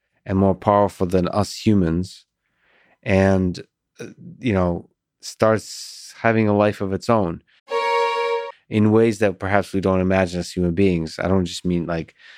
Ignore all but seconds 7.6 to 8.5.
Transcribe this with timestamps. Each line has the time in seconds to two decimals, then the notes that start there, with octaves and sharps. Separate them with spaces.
7.70 A#4 C#5